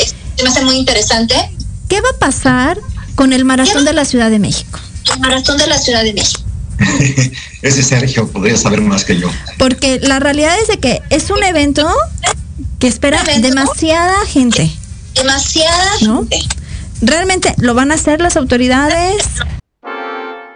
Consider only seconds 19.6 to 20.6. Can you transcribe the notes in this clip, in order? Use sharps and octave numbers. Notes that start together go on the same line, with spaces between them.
A#3 C4 C#4 F4 G4 A4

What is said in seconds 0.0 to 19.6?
es- Se me hace muy interesante. ¿Qué va a pasar con el maratón de la Ciudad de México? El maratón de la Ciudad de México. Ese Sergio podría saber más que yo. Porque la realidad es de que es un evento que espera evento. demasiada gente. Demasiada ¿No? gente. Realmente lo van a hacer las autoridades,